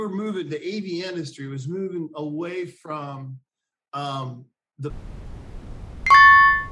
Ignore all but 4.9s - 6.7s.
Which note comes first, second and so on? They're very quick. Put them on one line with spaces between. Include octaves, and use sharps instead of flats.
C7 C#6 A6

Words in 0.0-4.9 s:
were moving, the AV industry was moving away from um, the